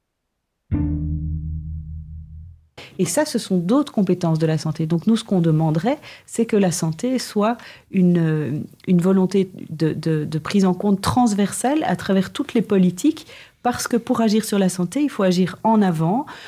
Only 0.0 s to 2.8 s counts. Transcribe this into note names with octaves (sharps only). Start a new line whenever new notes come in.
E1 D#2 C#3 D4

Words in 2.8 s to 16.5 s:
Et ça, ce sont d'autres compétences de la santé. Donc nous, ce qu'on demanderait, c'est que la santé soit une, euh, une volonté de, de- de prise en compte transversale à travers toutes les politiques. Parce que pour agir sur la santé, il faut agir en avant